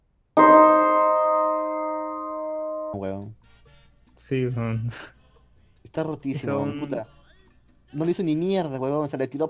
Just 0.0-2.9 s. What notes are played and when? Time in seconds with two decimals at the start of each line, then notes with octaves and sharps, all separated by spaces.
0.37 D#4 C5